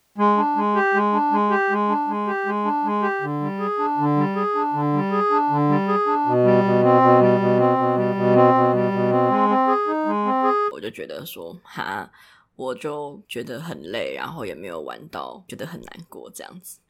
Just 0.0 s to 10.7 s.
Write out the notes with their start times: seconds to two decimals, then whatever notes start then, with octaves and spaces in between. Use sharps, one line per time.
0.18 G#3
0.37 D4
0.56 G#3
0.75 G4
0.94 G#3
1.13 D4
1.32 G#3
1.51 G4
1.70 G#3
1.89 D4
2.08 G#3
2.27 G4
2.46 G#3
2.65 D4
2.84 G#3
3.02 G4
3.21 D3
3.40 G3
3.60 G#4
3.79 D4
3.98 D3
4.17 G3
4.36 G#4
4.55 D4
4.74 D3
4.93 G3
5.11 G#4
5.31 D4
5.50 D3
5.69 G3
5.88 G#4
6.07 D4
6.26 B2
6.44 G3
6.64 B2
6.83 C4
7.02 B2
7.21 G3
7.40 B2
7.59 C4
7.78 B2
7.97 G3
8.15 B2
8.35 C4
8.54 B2
8.73 G3
8.92 B2
9.10 C4
9.30 G#3
9.49 C4
9.67 G#4
9.87 D#4
10.06 G#3
10.25 C4
10.43 G#4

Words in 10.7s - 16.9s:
我就觉得说，哈，我就觉得很累，然后也没有玩到，觉得很难过这样子。